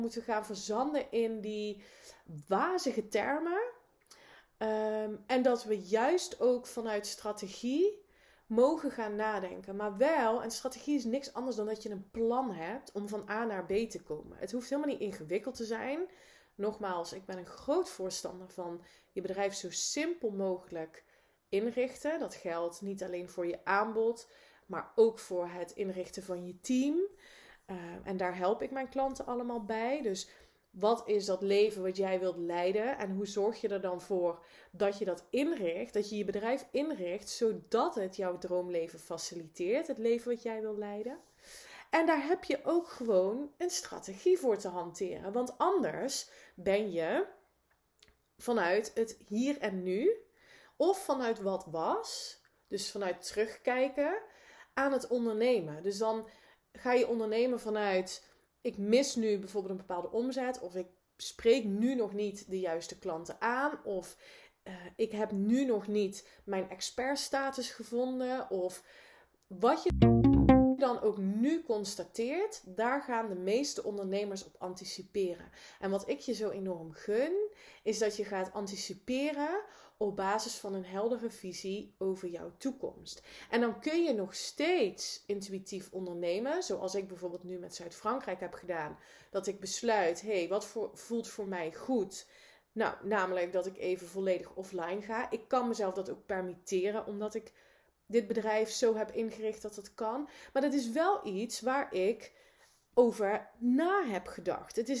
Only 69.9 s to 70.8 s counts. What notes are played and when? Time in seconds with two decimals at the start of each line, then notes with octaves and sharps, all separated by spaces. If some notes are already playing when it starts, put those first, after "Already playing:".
Already playing: C2
70.02 A#2 A#3
70.24 C#4
70.33 C2
70.49 C4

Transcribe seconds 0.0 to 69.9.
moeten gaan verzanden in die wazige termen. Ehm, en dat we juist ook vanuit strategie mogen gaan nadenken. Maar wel, en strategie is niks anders dan dat je een plan hebt om van A naar B te komen. Het hoeft helemaal niet ingewikkeld te zijn. Nogmaals, ik ben een groot voorstander van je bedrijf zo simpel mogelijk inrichten. Dat geldt niet alleen voor je aanbod, maar ook voor het inrichten van je team. Uh, en daar help ik mijn klanten allemaal bij. Dus wat is dat leven wat jij wilt leiden? En hoe zorg je er dan voor dat je dat inricht, dat je je bedrijf inricht, zodat het jouw droomleven faciliteert, het leven wat jij wilt leiden? En daar heb je ook gewoon een strategie voor te hanteren. Want anders ben je vanuit het hier en nu, of vanuit wat was, dus vanuit terugkijken, aan het ondernemen. Dus dan ga je ondernemen vanuit ik mis nu bijvoorbeeld een bepaalde omzet, of ik spreek nu nog niet de juiste klanten aan, of uh, ik heb nu nog niet mijn expertstatus gevonden, of wat je